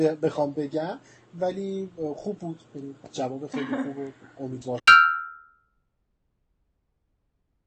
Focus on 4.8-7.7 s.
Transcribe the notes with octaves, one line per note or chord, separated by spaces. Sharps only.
E6 F6 G6 D7 F7